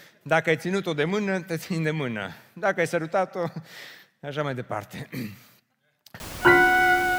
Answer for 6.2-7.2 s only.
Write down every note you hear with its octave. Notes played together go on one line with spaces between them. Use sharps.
C#4 F4 F#5 C6 F6 F#6 B6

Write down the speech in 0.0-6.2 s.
Dacă ai ținut-o de mână, te țin de mână. Dacă ai sărutat-o, așa mai departe.